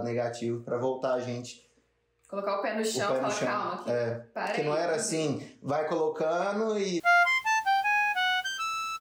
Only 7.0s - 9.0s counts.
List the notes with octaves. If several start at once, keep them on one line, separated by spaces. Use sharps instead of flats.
F5
C6
A5
G5
G#5
F#5
G6
E6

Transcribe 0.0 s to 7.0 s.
negativo para voltar a gente. Colocar o pé no chão e falar, chão. calma, aqui, é, que não era assim, vai colocando e